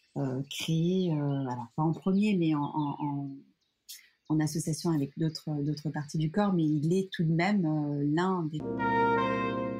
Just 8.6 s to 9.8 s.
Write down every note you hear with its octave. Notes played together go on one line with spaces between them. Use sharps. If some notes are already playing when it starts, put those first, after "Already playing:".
Already playing: C2 A#2 A#3
A#4
C5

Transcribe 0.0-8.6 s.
créé, euh, pas en premier, mais en, association avec d'autres parties du corps, mais il est tout de même euh, l'un des